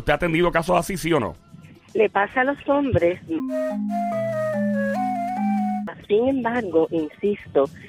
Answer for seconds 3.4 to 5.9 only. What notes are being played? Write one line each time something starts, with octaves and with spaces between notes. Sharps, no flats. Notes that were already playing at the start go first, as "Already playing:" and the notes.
Already playing: C4
D#5
G#3
F5
B2 E5
D#5
G#3 D5
C#5
C4 F#5
F5
F#5
G#3 G5
F#5